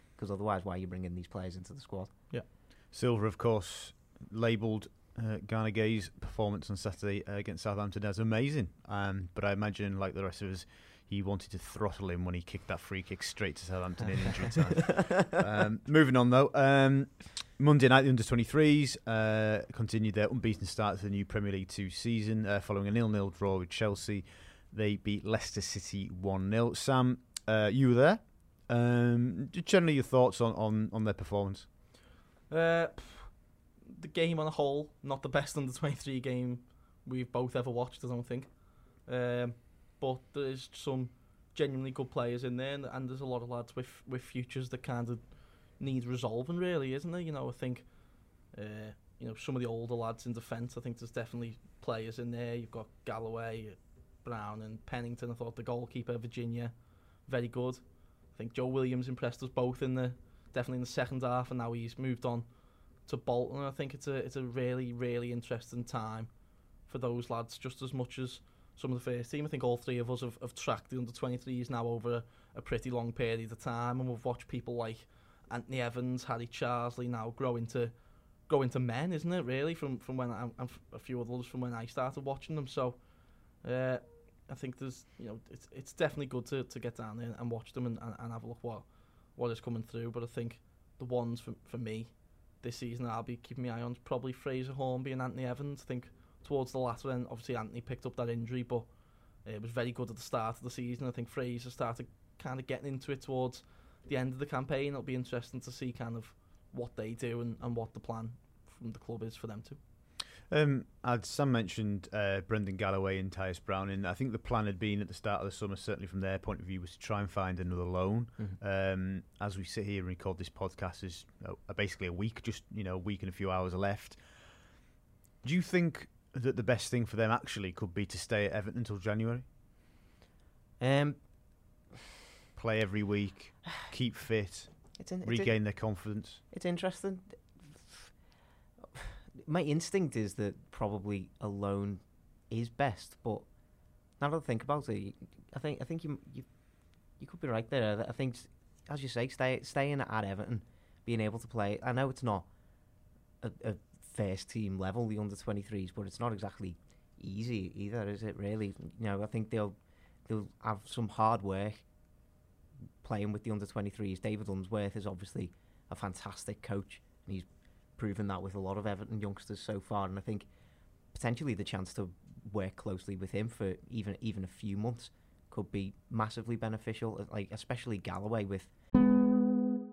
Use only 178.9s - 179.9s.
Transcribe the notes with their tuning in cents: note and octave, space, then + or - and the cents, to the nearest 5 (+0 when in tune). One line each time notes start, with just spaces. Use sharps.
G#3 +0 B3 +20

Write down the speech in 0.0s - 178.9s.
because otherwise, why are you bringing these players into the squad? Yeah. Silva, of course, labelled uh, Gana Gueye's performance on Saturday uh, against Southampton as amazing. Um, but I imagine, like the rest of us, he wanted to throttle him when he kicked that free kick straight to Southampton in injury time. um, moving on, though. Um, Monday night, the under 23s uh, continued their unbeaten start to the new Premier League 2 season uh, following a nil nil draw with Chelsea. They beat Leicester City 1 0. Sam, uh, you were there. Um, generally, your thoughts on, on, on their performance? Uh, the game on a whole, not the best under 23 game we've both ever watched, I don't think. Um, but there's some genuinely good players in there, and, and there's a lot of lads with, with futures that kind of needs resolving, really, isn't there? You know, I think, uh, you know, some of the older lads in defence, I think there's definitely players in there. You've got Galloway, Brown, and Pennington. I thought the goalkeeper, Virginia, very good. I think Joe Williams impressed us both in the definitely in the second half, and now he's moved on to Bolton. I think it's a it's a really really interesting time for those lads, just as much as some of the first team. I think all three of us have, have tracked the under 23s now over a, a pretty long period of time, and we've watched people like Anthony Evans, Harry Charsley now grow into grow into men, isn't it? Really, from from when I, and a few others from when I started watching them. So, uh, I think there's you know it's it's definitely good to, to get down there and watch them and, and, and have a look what what is coming through. But I think the ones for for me this season I'll be keeping my eye on probably Fraser Hornby and Anthony Evans. I think towards the latter end, obviously Anthony picked up that injury, but it was very good at the start of the season. I think Fraser started kind of getting into it towards the end of the campaign. It'll be interesting to see kind of what they do and, and what the plan from the club is for them too. Um, as Sam mentioned, uh, Brendan Galloway and Tyus Brown, and I think the plan had been at the start of the summer, certainly from their point of view, was to try and find another loan. Mm-hmm. Um, as we sit here and record this podcast, is uh, basically a week, just you know, a week and a few hours left. Do you think that the best thing for them actually could be to stay at Everton until January? Um, play every week, keep fit, it's in, regain in, their confidence. It's interesting. My instinct is that probably a loan is best, but now that I think about it, I think I think you you you could be right there. I think, as you say, stay staying at Everton, being able to play. I know it's not a, a first team level, the under twenty threes, but it's not exactly easy either, is it? Really, you know, I think they'll they'll have some hard work playing with the under 23s. David Unsworth is obviously a fantastic coach, and he's proven that with a lot of Everton youngsters so far. And I think potentially the chance to work closely with him for even even a few months could be massively beneficial. Like especially Galloway with